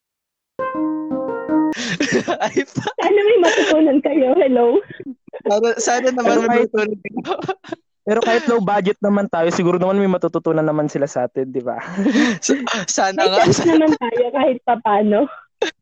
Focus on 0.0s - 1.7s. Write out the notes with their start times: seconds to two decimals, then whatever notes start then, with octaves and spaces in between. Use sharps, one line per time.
0.59 C5
0.75 D#4
1.11 C4
1.28 A#4
1.49 D#4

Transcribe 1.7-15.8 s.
Ay, pa. sana may matutunan kayo. Hello. sana, sana naman Pero kahit- Pero kahit low budget naman tayo, siguro naman may matututunan naman sila sa atin, di ba? sana May nga. chance naman tayo kahit papano.